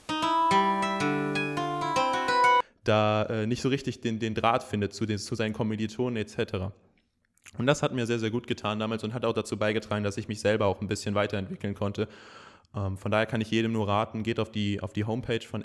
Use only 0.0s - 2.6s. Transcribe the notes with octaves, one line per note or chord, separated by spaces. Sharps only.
D#4
E4
G3
E5
D3
G#5
F4
E4
C4
F#4
B4
F#5